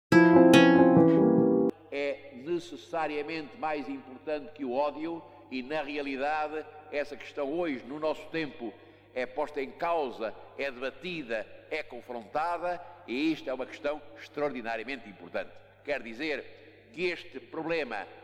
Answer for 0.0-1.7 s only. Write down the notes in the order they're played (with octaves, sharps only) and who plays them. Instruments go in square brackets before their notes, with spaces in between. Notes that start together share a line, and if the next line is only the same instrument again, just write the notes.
[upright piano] F3 [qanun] E4
[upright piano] C4 F4
[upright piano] F3 [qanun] C#4
[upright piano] C4 F4
E3
G3 A#3
E3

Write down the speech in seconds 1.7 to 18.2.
é necessariamente mais importante que o ódio e, na realidade, essa questão hoje, no nosso tempo, é posta em causa, é debatida, é confrontada e isto é uma questão extraordinariamente importante. Quer dizer que este problema